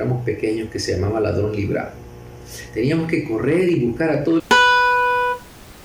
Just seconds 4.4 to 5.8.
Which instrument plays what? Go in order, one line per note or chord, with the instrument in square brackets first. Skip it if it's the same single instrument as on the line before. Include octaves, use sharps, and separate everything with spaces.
[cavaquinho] B4